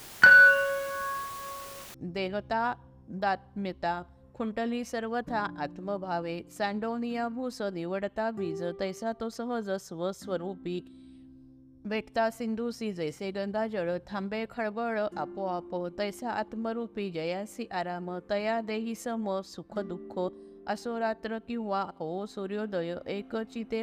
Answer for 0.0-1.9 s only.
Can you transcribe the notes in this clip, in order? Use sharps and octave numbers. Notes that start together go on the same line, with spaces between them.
C#5 F#6